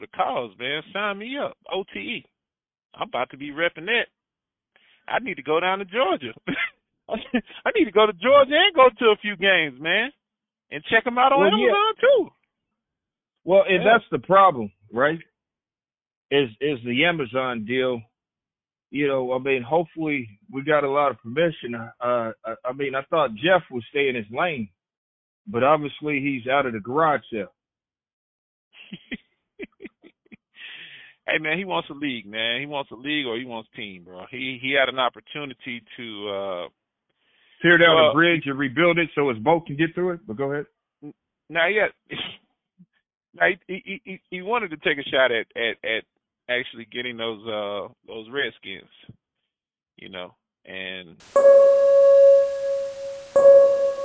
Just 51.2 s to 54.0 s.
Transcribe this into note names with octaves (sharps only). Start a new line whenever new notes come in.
C#5
C#5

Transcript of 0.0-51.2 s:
the cause, man. Sign me up. OTE. I'm about to be repping that. I need to go down to Georgia. I need to go to Georgia and go to a few games, man, and check them out on Well, yeah. Amazon too. Well, and Yeah. that's the problem, right? Is is the Amazon deal? You know, I mean, hopefully we got a lot of permission. Uh, I, I mean, I thought Jeff would stay in his lane, but obviously he's out of the garage sale. hey man, he wants a league, man. He wants a league or he wants team, bro. He he had an opportunity to uh Tear down Well- the bridge and rebuild it so his boat can get through it. But go ahead. now had now he, he he he wanted to take a shot at at at actually getting those uh those Redskins, you know, and